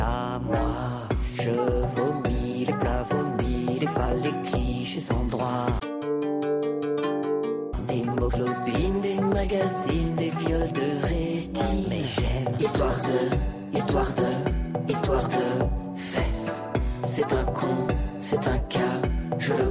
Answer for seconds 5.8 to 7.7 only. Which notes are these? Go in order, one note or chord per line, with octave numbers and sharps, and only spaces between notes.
A#3 D4
D3
G3
D3
A#3
D3
D4
G3 F4
D3
A#3